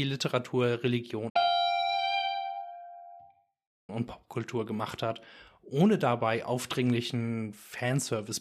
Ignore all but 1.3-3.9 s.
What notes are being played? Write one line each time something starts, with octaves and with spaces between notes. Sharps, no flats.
F5 G5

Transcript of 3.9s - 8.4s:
und Popkultur gemacht hat, ohne dabei aufdringlichen Fanservice